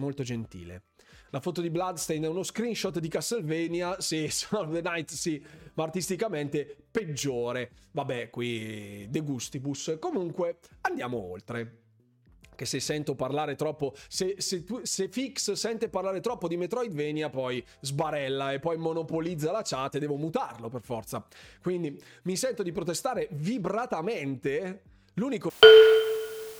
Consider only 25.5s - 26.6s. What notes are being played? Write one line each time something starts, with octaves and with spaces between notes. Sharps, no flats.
A4